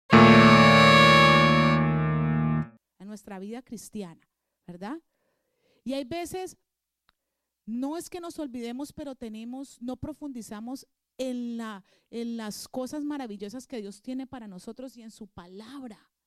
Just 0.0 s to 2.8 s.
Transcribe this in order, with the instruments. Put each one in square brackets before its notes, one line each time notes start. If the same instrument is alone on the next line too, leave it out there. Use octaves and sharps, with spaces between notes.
[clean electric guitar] D#2 [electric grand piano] A#2 A3 [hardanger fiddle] C#5 D5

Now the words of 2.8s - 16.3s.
en nuestra vida cristiana, ¿verdad? Y hay veces, no es que nos olvidemos, pero tenemos, no profundizamos en, la, en las cosas maravillosas que Dios tiene para nosotros y en su palabra.